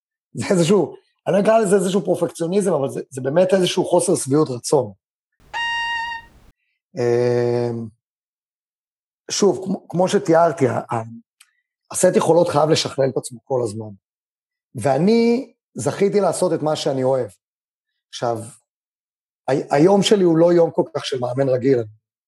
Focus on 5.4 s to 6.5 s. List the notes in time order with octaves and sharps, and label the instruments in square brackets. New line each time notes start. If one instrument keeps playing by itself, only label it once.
[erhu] A#5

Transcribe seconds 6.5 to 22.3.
אה, שוב, כמו, כמו שתיארתי, הסט יכולות חייב לשכלל את עצמו כל הזמן. ואני זכיתי לעשות את מה שאני אוהב. עכשיו, היום שלי הוא לא יום כל כך של מאמן רגיל.